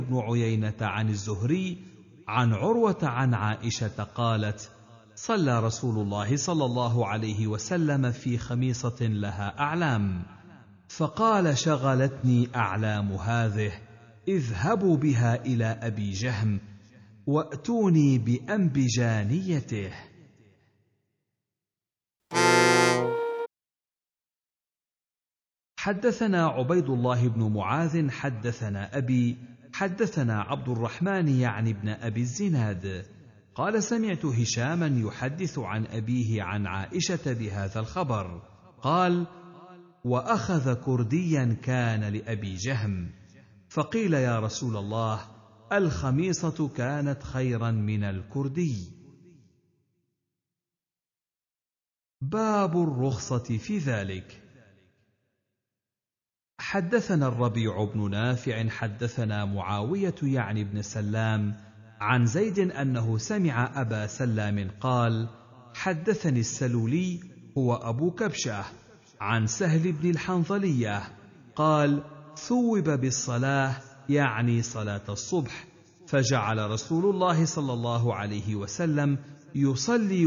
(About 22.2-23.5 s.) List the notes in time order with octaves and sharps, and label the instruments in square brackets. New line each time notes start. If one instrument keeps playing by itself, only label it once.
[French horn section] B2 [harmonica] F3 [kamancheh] A4
[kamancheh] A#4